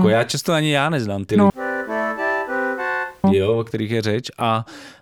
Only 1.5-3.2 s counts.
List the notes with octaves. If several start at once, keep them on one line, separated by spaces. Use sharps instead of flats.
C4 G4 B4 D5
A3 E4 A4 D5
E4 G4 D5 A5
C4 G4 B4
F#4 C5 F#5 A5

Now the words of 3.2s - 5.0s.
lidi, jo, o kterých je řeč a